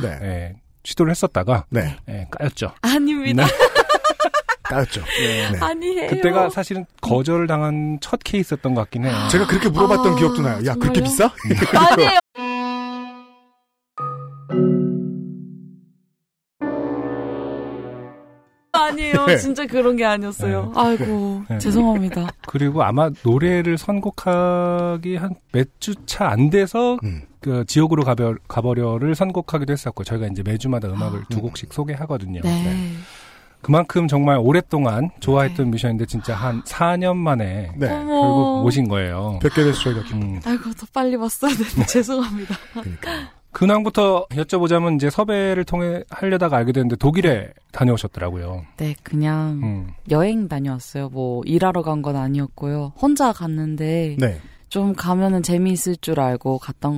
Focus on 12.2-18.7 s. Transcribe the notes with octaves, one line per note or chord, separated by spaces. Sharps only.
B3
C#3 D#6
D3 D#3 F#3 B3 F#4
C#2 B2 D4